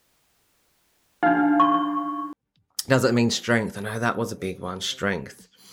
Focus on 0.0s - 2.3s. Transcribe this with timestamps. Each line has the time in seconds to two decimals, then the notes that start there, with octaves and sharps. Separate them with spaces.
1.23 D4 D#4 F5
1.60 C#6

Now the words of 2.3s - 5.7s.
Does it mean strength? I know that was a big one. Strength.